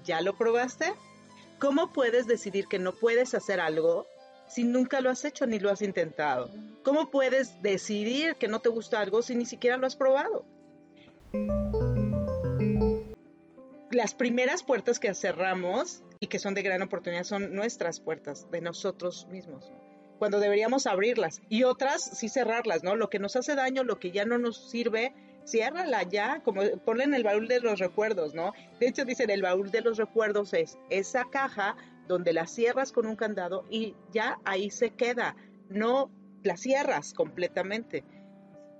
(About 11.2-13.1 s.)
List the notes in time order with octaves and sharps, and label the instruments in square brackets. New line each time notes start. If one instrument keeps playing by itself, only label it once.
[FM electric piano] G#3 C5
B1 D5
B1
A4
B2 B4
G#3 C5
F2 D5
F2 C5
C3 B4
G#3 A4
B1
A4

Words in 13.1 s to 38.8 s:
Las primeras puertas que cerramos y que son de gran oportunidad son nuestras puertas, de nosotros mismos cuando deberíamos abrirlas y otras sí cerrarlas, ¿no? Lo que nos hace daño, lo que ya no nos sirve, ciérrala ya, como ponle en el baúl de los recuerdos, ¿no? De hecho, dicen, el baúl de los recuerdos es esa caja donde la cierras con un candado y ya ahí se queda, no la cierras completamente.